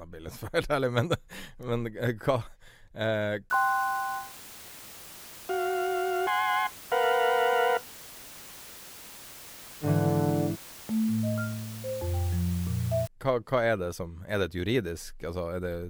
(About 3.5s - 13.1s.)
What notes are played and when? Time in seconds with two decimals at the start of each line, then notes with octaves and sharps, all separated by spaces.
3.51 G5 C6 F#6
5.49 F#4 F5
6.27 F#5 G#5 C6
6.92 A#4 B4 F5 F#5
9.83 G#2 D3 E3
10.89 A3
11.09 A2
11.23 D#5
11.38 F6
11.84 C5
12.01 F2
12.14 G5
12.32 F3
12.67 A#2
12.91 E5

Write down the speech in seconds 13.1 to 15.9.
hva, hva er det som Er det et juridisk Altså, er det